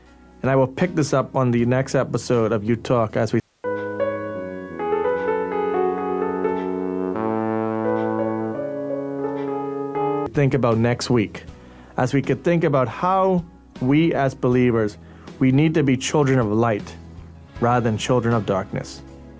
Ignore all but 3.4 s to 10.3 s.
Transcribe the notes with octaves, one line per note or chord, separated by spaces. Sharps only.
G#2 B4
C#5
F#2
E2
G#4
A4
F#2 B4
A4
G#4
F#4
G#4
A4
A4
A2
B4
C#5
C#3 D5
C#5
G#4
A4
G#4
D3 G#4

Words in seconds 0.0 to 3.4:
And I will pick this up on the next episode of Youth Talk as we